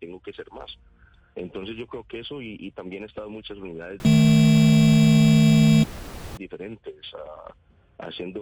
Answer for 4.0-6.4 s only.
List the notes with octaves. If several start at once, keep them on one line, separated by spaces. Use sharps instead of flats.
D#3 A3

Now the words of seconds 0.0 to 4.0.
tengo que ser más. Entonces yo creo que eso, y, también he estado en muchas unidades